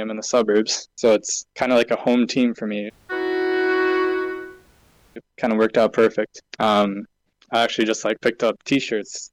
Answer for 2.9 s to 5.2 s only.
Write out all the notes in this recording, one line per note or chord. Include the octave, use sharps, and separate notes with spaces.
B3 D#4 E4 F#4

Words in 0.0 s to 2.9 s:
I'm in the suburbs, so it's kind of like a home team for me.